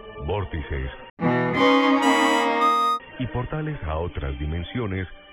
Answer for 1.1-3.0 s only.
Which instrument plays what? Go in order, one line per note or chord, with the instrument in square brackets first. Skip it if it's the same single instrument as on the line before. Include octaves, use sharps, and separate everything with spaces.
[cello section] B2 E3
[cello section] C#4 D#4 [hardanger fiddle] B4 C6
[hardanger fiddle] A#3 [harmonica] B5
[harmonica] D#6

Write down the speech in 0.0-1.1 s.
vórtices